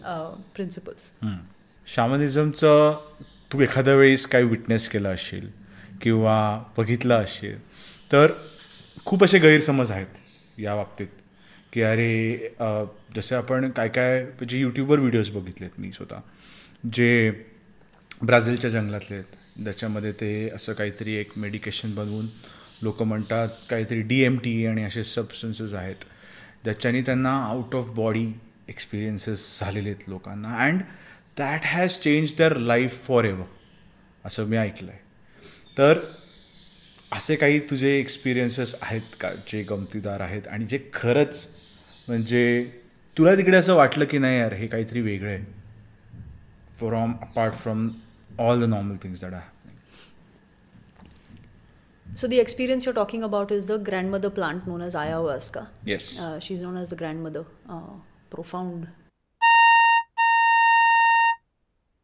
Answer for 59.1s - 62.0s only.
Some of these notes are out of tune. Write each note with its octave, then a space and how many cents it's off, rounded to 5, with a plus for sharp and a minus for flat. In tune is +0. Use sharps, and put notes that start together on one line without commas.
A#5 -15
A#5 -20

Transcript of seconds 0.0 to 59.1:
principles शामनिझमचं तू एखाद्या वेळेस काही witness केलं असेल किंवा बघितलं असेल तर खूप असे गैरसमज आहेत या बाबतीत. की अरे जसे आपण काय काय म्हणजे यूट्यूबवर व्हिडिओज बघितलेत मी स्वतः जे ब्राझीलच्या जंगलातले आहेत. ज्याच्यामध्ये ते असं काहीतरी एक मेडिकेशन बनवून लोक म्हणतात काहीतरी डी एम टी आणि असे सबस्टन्सेस आहेत. ज्याच्याने त्यांना आउट ऑफ बॉडी एक्सपिरियन्सेस झालेले आहेत लोकांना. And that has change their life for ever असं मी ऐकलं आहे तर असे काही तुझे एक्सपिरियन्सेस आहेत का जे गमतीदार आहेत आणि जे खरंच म्हणजे तुला तिकडे असं वाटलं की नाही यार हे काहीतरी वेगळं आहे. From apart from all the normal things that I so the experience you're talking about is the grand mother plant known as ayahuasca yes she is known as the grand mother profound